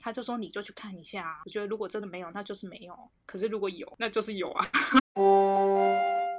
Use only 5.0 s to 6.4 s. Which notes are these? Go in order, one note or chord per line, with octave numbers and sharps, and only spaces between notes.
G3 G4
F5